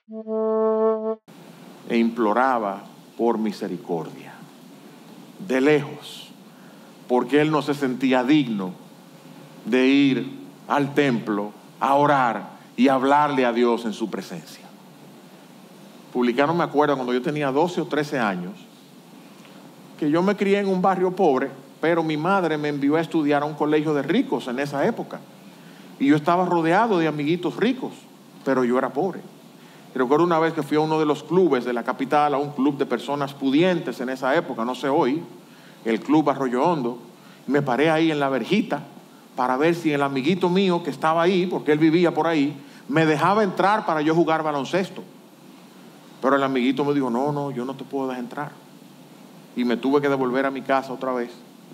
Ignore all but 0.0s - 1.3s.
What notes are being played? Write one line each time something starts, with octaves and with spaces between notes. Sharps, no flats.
A3
A3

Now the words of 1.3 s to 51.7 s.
e imploraba por misericordia. De lejos, porque él no se sentía digno de ir al templo a orar y hablarle a Dios en su presencia. Publicano me acuerdo cuando yo tenía 12 o 13 años, que yo me crié en un barrio pobre, pero mi madre me envió a estudiar a un colegio de ricos en esa época. Y yo estaba rodeado de amiguitos ricos, pero yo era pobre. Y recuerdo una vez que fui a uno de los clubes de la capital, a un club de personas pudientes en esa época, no sé hoy, el Club Arroyo Hondo, me paré ahí en la verjita para ver si el amiguito mío que estaba ahí, porque él vivía por ahí, me dejaba entrar para yo jugar baloncesto. Pero el amiguito me dijo, no, no, yo no te puedo dejar entrar. Y me tuve que devolver a mi casa otra vez,